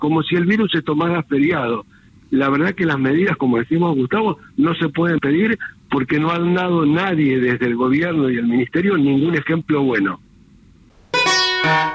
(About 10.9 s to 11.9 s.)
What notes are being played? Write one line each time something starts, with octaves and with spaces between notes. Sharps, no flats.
B4
F#4
D#3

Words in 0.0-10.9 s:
como si el virus se tomara feriado. La verdad que las medidas, como decimos Gustavo, no se pueden pedir porque no han dado nadie desde el gobierno y el ministerio ningún ejemplo bueno.